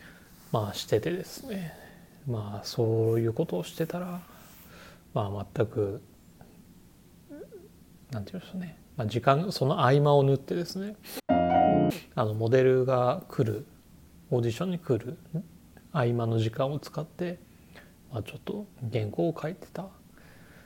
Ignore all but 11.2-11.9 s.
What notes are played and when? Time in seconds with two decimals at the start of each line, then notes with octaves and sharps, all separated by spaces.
11.29 F2 D#5 F5
11.50 F#5
11.54 D#5 F5
11.67 D3 F3 G#3